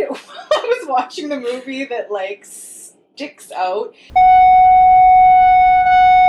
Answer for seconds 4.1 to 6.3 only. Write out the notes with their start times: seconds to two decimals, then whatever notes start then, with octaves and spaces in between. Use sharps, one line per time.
4.16 F#5
5.85 F#5